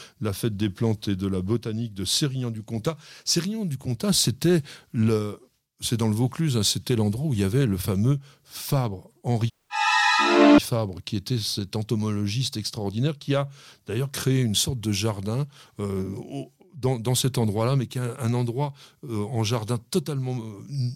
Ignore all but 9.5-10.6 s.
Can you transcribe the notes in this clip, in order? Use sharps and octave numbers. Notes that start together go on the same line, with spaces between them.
G#5 A5 B5 D#6 E6 A#6
A3 D4 F4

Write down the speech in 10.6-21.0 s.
Fabre, qui était cet entomologiste extraordinaire qui a d'ailleurs créé une sorte de jardin euh, dans, cet endroit-là, mais qui est un, un endroit euh, en jardin totalement euh,